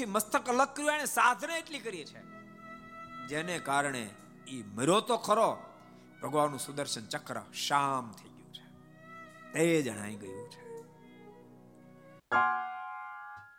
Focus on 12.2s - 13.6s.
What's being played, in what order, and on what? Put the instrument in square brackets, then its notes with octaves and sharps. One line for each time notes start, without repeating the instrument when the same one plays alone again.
[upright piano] F#5 G#5 C6 D6 F6 G#6